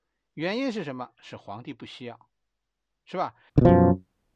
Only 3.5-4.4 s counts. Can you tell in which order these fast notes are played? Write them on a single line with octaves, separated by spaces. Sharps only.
D3 B2 F3 F#2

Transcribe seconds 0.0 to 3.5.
原因是什么？是皇帝不需要，是吧？